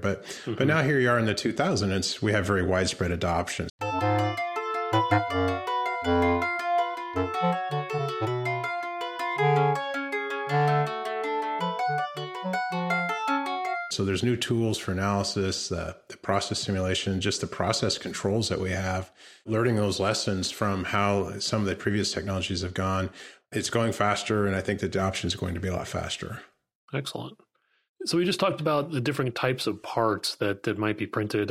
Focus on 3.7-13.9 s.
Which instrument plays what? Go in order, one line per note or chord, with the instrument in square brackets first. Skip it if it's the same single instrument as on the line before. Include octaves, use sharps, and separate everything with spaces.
[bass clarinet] G#2 [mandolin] A4
[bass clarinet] F#2
[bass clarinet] G#2 [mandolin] F4
[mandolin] D5
F4
A4
F4
[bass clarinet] A2 [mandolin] B4
[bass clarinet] G#2 [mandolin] F5
[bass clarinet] F#2 [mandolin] D5
[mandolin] F#4
B4
F5
[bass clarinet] F2 [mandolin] B4
[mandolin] F4
F5
F4
B4
F4
[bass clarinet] F#2 [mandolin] A4
[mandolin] F#4
[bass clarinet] F3
[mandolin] C#5
[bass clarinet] D3 [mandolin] F#4
[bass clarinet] D3 [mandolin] A4
[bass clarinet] C#3
[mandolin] F#4
[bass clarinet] A2
[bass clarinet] B2 [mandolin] B4
[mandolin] F4
F5
F4
B4
F4
[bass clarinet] D3 [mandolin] G#4
[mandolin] C#4
C#5
C#4
G#4
C#4
[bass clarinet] D3 [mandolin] D4
[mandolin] A3
F#4
A3
D4
A3
[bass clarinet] F3 [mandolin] B4
[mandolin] F#5
[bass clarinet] D3
[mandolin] D5
[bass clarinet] D3 [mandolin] F#4
[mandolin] B4
[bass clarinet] F#3
[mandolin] F#5
[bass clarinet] F3 [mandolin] F#4
[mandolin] F5
A4
C#4
F#4
F5